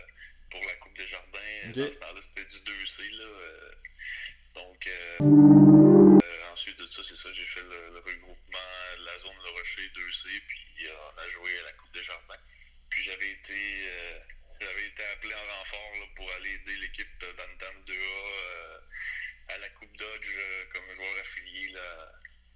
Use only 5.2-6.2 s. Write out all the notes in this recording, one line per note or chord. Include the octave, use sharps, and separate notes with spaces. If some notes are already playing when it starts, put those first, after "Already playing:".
Already playing: D3 G3 D4
D#4
D3 G3 F4
D4
G4
G#4